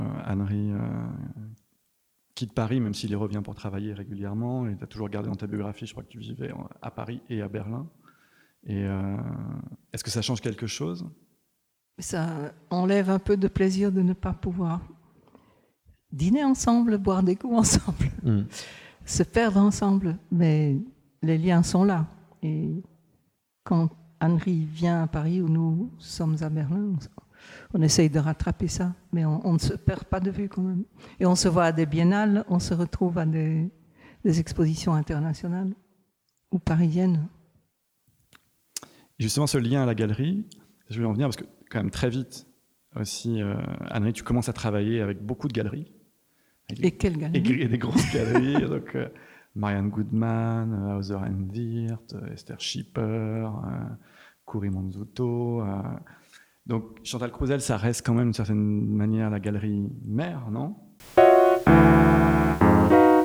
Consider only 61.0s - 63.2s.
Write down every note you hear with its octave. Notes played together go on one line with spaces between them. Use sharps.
F4 F#4 C#5 D#5 E5 F#5
D2 E3
F2 G#2
D#4 F#4 B4 F5 A#5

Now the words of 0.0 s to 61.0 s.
Henry euh, quitte Paris, même s'il y revient pour travailler régulièrement, et tu as toujours gardé dans ta biographie, je crois que tu vivais à Paris et à Berlin. Et euh, est-ce que ça change quelque chose? Ça enlève un peu de plaisir de ne pas pouvoir dîner ensemble, boire des coups ensemble, mm. se perdre ensemble, mais les liens sont là. Et quand Henri vient à Paris ou nous sommes à Berlin, on, essaye de rattraper ça, mais on, on, ne se perd pas de vue quand même. Et on se voit à des biennales, on se retrouve à des, des expositions internationales ou parisiennes. Justement, ce lien à la galerie, je vais en venir parce que quand même très vite aussi, euh, Henri, tu commences à travailler avec beaucoup de galeries. Et, quelles galeries Et, des grosses galeries. donc, euh, Marianne Goodman, euh, Hauser Wirth, euh, Esther Schipper, euh, Cory Monzuto. donc Chantal Crouzel, ça reste quand même d'une certaine manière la galerie mère, non?